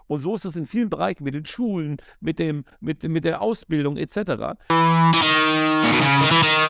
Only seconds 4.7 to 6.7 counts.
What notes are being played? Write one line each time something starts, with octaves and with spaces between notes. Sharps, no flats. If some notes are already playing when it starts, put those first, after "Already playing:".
Already playing: E3
E3
D#3
A#2
B2
C#3
D#3
E3
D#3